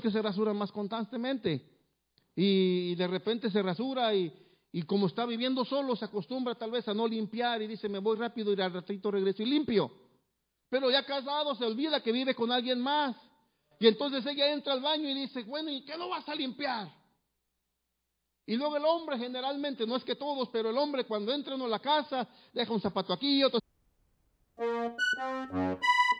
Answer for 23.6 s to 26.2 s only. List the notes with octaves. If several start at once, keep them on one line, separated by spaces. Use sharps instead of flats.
A#3
F#6
C4
F#2
B5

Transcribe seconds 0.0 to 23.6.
que se rasuran más constantemente. Y de repente se rasura y, y como está viviendo solo, se acostumbra tal vez a no limpiar y dice, me voy rápido y al ratito regreso y limpio. Pero ya casado se olvida que vive con alguien más. Y entonces ella entra al baño y dice, bueno, ¿y qué no vas a limpiar? Y luego el hombre generalmente, no es que todos, pero el hombre cuando entra en la casa, deja un zapato aquí, otro